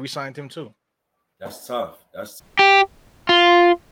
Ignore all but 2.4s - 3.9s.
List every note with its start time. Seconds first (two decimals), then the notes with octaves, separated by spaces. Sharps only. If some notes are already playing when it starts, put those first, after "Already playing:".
2.59 G4
3.29 F4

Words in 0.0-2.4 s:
re-signed him too. That's tough. That's